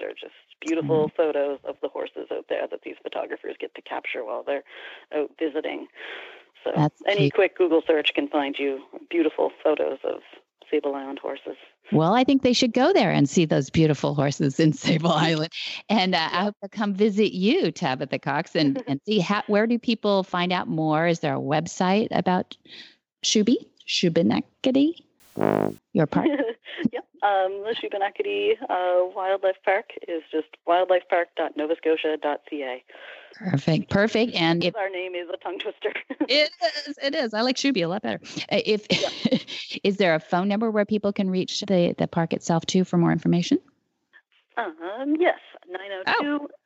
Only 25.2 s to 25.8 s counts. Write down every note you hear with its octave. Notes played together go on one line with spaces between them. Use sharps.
G#1